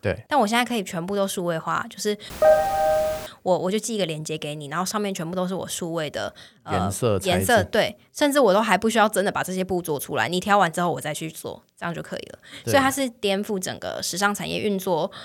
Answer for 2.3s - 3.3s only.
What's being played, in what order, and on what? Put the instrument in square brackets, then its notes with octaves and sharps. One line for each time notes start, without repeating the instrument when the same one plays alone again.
[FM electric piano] D#5 G5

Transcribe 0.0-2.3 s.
对。但我现在可以全部都数位化，就是